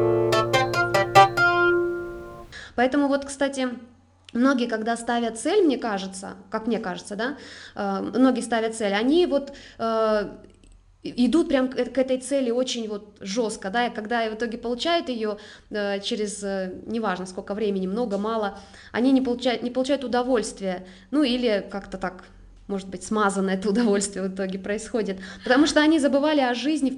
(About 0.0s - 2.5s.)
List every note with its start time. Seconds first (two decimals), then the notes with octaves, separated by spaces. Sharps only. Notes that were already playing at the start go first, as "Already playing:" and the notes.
Already playing: A#2 F3 A3
0.32 A3 A4
0.53 C4 C5
0.74 F4
0.94 G3 G4
1.15 G3 G4
1.37 F4